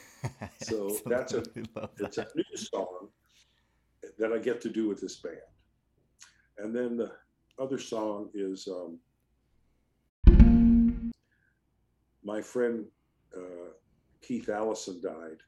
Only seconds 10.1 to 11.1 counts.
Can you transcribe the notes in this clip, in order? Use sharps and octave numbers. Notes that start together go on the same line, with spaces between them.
F4
F3
A#3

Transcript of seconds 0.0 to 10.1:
So that's a- love It's a new song that I get to do with this band. And then the other song is um,